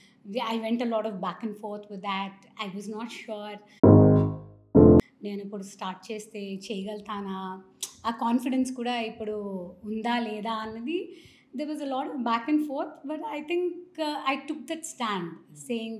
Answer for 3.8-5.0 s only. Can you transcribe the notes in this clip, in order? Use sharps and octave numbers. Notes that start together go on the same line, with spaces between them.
G#1 G#2 D#3
F1 D3 F3 A3